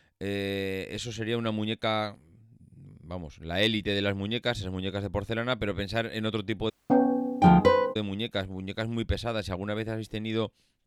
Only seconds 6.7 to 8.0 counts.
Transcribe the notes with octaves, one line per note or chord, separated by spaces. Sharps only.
B3 C#4 G5
D2 F3 D#4 G#4 G5
B4 C5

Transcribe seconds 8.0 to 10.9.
de muñecas, muñecas muy pesadas. Si alguna vez habéis tenido